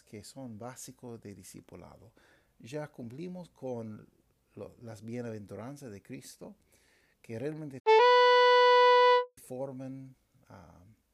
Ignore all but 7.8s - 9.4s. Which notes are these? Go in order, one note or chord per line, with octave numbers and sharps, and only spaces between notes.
A4
B4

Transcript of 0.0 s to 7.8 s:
que son básicos de discipulado. Ya cumplimos con las bienaventuranzas de Cristo que realmente